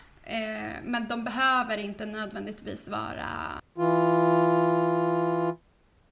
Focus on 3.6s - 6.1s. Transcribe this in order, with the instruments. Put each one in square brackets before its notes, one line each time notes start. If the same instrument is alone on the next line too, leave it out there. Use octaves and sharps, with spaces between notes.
[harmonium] E3 F4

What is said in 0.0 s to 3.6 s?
Eh, men de behöver inte nödvändigtvis vara